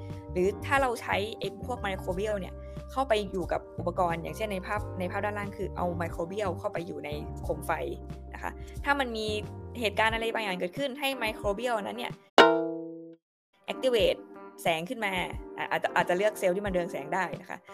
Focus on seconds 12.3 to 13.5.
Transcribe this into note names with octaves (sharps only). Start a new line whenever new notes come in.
E3 A#4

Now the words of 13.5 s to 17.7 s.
activate แสงขึ้นมาอาจจะอาจจะเลือกเซลล์ที่มันเรืองแสงได้นะคะ